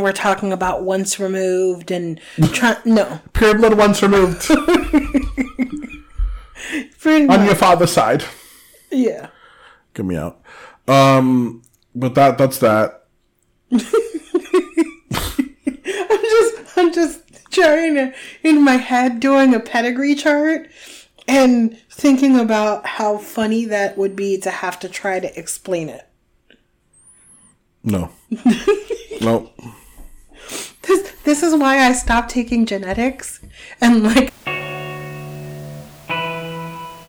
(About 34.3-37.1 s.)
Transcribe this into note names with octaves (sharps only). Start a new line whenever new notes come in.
D2 F#4 C#5
E3 E4 B4